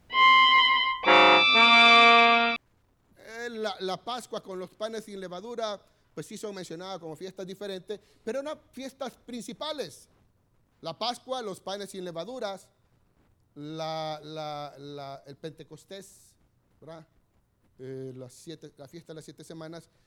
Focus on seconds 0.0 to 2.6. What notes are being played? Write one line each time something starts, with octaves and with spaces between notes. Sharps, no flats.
B5 C6
G#2 C#3 F#3 D6 E6
A#3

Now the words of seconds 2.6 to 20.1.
Eh, la, la, Pascua con los panes sin levadura, pues sí son mencionadas como fiestas diferentes, pero eran fiestas principales. La Pascua, los panes sin levaduras, la, el Pentecostés, eh, la fiesta de las siete semanas